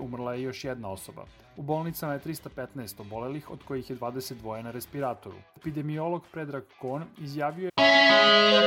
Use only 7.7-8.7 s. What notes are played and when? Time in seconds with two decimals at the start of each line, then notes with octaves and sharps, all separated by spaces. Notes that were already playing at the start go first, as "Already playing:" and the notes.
7.78 C#4 E5
8.09 G#3
8.51 C5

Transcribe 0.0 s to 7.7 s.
umrla je još jedna osoba. U bolnicama je 315 obolelih, od kojih je 22 na respiratoru. Epidemiolog Predrag Kon izjavio